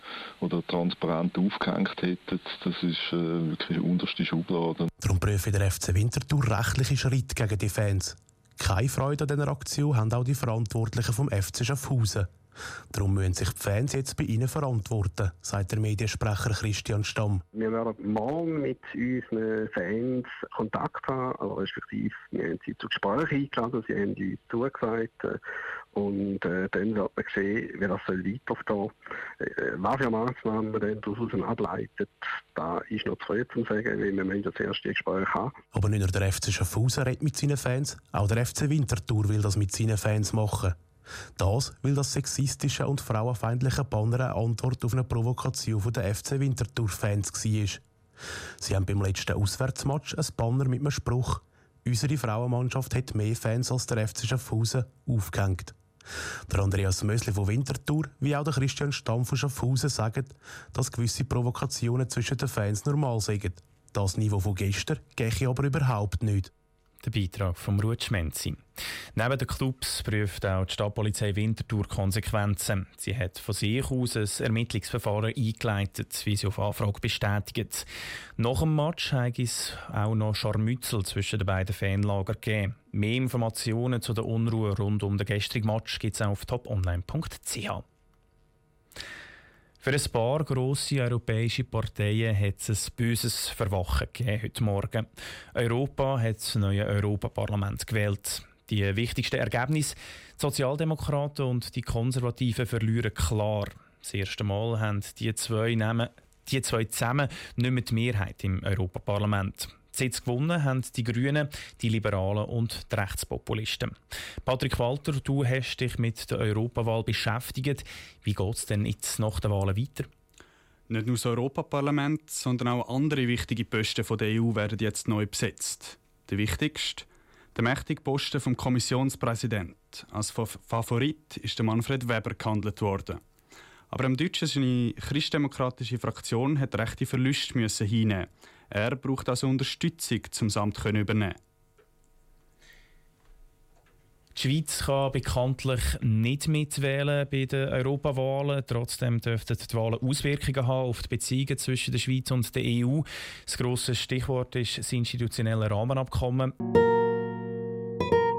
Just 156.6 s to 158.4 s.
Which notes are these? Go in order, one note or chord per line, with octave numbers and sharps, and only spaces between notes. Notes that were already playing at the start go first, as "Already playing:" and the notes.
Already playing: A#2 F#3
A#4
B4
A#4